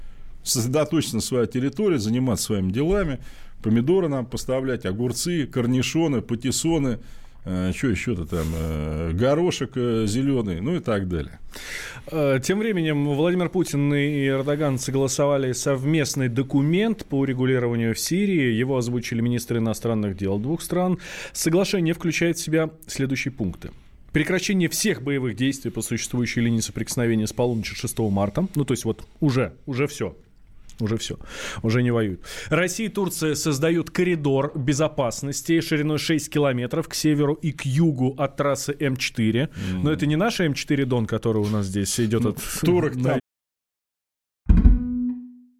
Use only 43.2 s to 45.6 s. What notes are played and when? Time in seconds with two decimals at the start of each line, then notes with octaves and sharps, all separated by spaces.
44.49 F3
44.57 A3
44.65 B3